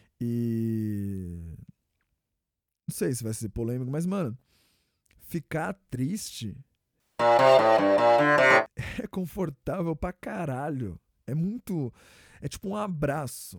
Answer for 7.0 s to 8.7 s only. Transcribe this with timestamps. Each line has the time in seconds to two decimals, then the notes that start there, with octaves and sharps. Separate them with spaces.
7.19 A#2
7.39 C3
7.59 A2
7.78 G2
7.98 A#2
8.18 D3
8.38 C3
8.50 A2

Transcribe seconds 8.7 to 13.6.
é confortável pra caralho. É muito. É tipo um abraço.